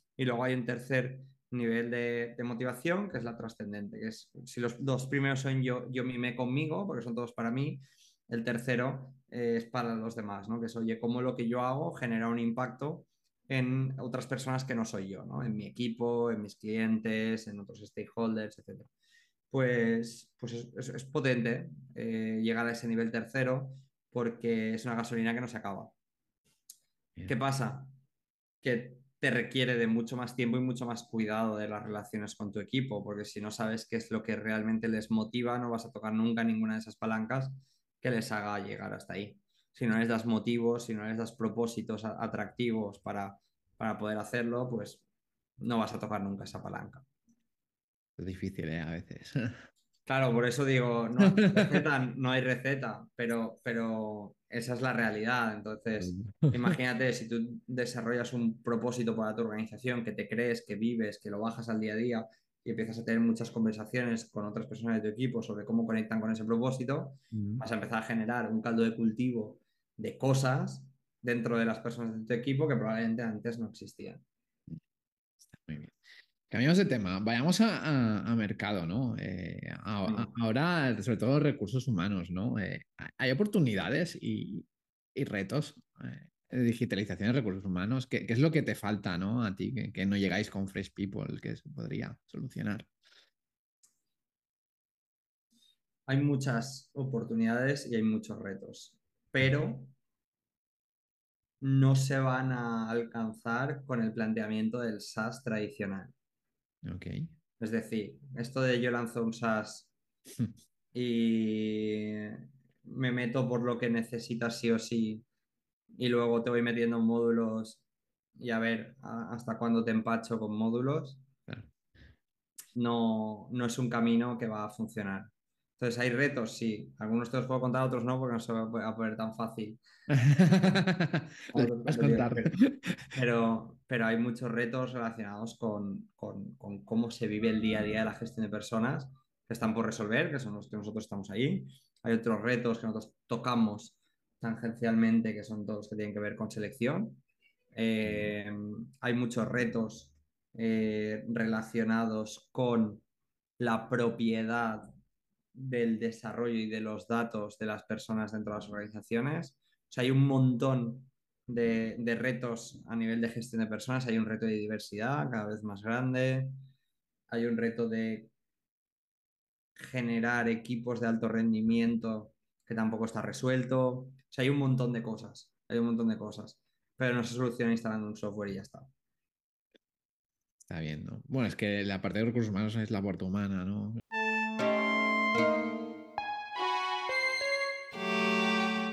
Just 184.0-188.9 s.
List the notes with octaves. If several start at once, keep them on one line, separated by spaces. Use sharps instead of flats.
A3 A5
C#4 D#4 G4 C6
A#3 D#4
G#5
F#4 G#5 B5
C5 C7
C#5
F#3 A3 G4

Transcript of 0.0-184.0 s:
Y luego hay un tercer nivel de, de motivación, que es la trascendente, que es si los dos primeros son yo, yo mimé conmigo, porque son todos para mí, el tercero eh, es para los demás, ¿no? Que es, oye, cómo lo que yo hago genera un impacto en otras personas que no soy yo, ¿no? En mi equipo, en mis clientes, en otros stakeholders, etc. Pues, pues es, es- es potente eh, llegar a ese nivel tercero porque es una gasolina que no se acaba. Bien. ¿Qué pasa? Que te requiere de mucho más tiempo y mucho más cuidado de las relaciones con tu equipo, porque si no sabes qué es lo que realmente les motiva, no vas a tocar nunca ninguna de esas palancas que les haga llegar hasta ahí. Si no les das motivos, si no les das propósitos atractivos para, para poder hacerlo, pues no vas a tocar nunca esa palanca. Es difícil, ¿eh? A veces. Claro, por eso digo, no, receta, no hay receta, pero, pero esa es la realidad. Entonces, imagínate si tú desarrollas un propósito para tu organización que te crees, que vives, que lo bajas al día a día y empiezas a tener muchas conversaciones con otras personas de tu equipo sobre cómo conectan con ese propósito, vas a empezar a generar un caldo de cultivo de cosas dentro de las personas de tu equipo que probablemente antes no existían. Está muy bien. Cambiamos de tema, vayamos a, a- a mercado, ¿no? Eh, a- ahora, sobre todo recursos humanos, ¿no? Eh, hay oportunidades y, y retos eh, digitalización de recursos humanos. ¿Qué, qué es lo que te falta, ¿no? A ti, que, que no llegáis con Fresh People, que se podría solucionar. Hay muchas oportunidades y hay muchos retos, pero no se van a alcanzar con el planteamiento del SaaS tradicional. Ok. Es decir, esto de yo lanzo un SaaS y me meto por lo que necesitas sí o sí y luego te voy metiendo módulos y a ver a- hasta cuándo te empacho con módulos, Claro. no, no es un camino que va a funcionar. Entonces hay retos, sí. Algunos te los puedo contar, otros no, porque no se va a poner tan fácil. Vas contar. pero, pero hay muchos retos relacionados con, con- con cómo se vive el día a día de la gestión de personas que están por resolver, que son los que nosotros estamos ahí. Hay otros retos que nosotros tocamos tangencialmente, que son todos que tienen que ver con selección. Eh, hay muchos retos eh, relacionados con la propiedad del desarrollo y de los datos de las personas dentro de las organizaciones. O sea, hay un montón de, de retos a nivel de gestión de personas. Hay un reto de diversidad cada vez más grande. Hay un reto de generar equipos de alto rendimiento que tampoco está resuelto. O sea, hay un montón de cosas. Hay un montón de cosas. Pero no se soluciona instalando un software y ya está. Está bien, ¿no? Bueno, es que la parte de recursos humanos es la parte humana, ¿no?